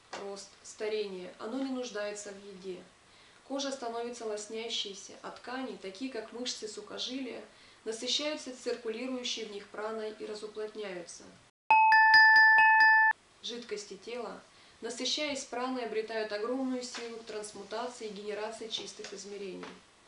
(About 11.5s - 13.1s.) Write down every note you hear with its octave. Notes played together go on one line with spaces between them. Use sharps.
A5
A6
A6
A6
A5
A6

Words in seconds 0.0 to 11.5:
рост, старение, оно не нуждается в еде. Кожа становится лоснящейся, а ткани, такие как мышцы сухожилия, насыщаются циркулирующей в них праной и разуплотняются.